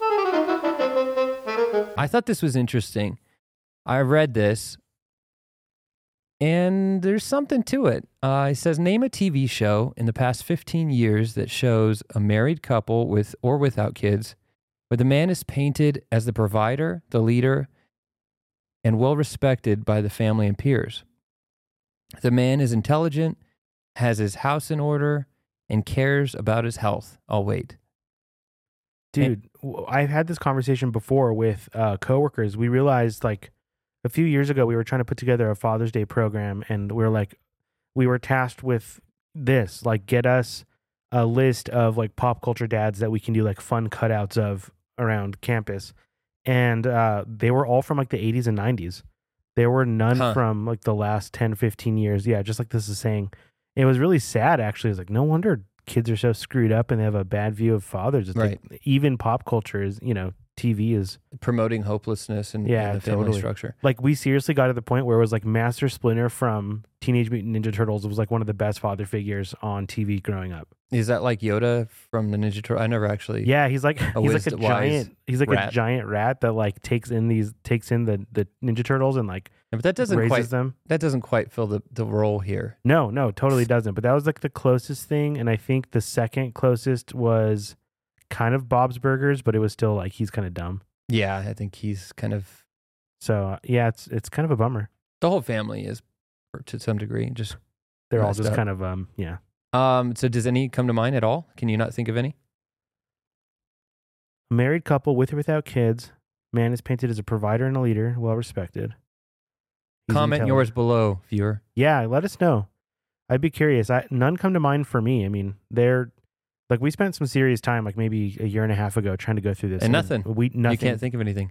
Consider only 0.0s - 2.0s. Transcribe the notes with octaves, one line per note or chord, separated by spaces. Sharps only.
A4
G#4
G4
F#4
D#4 F4
E4 F#4
D4 E4
C4 D4
C4
C4
A3
A#3
G#3